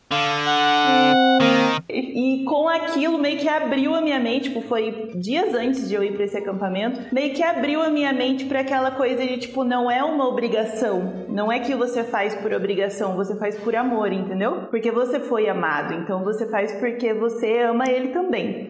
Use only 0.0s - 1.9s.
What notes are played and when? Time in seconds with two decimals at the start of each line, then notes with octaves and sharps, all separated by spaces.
0.12 D3 F5
0.46 F#5
0.87 C4
1.40 D#3 A#3